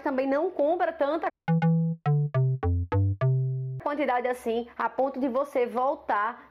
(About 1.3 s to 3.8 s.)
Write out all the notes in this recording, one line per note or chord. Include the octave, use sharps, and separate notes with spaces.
E3
E3
D3
C3
F2
G2
C3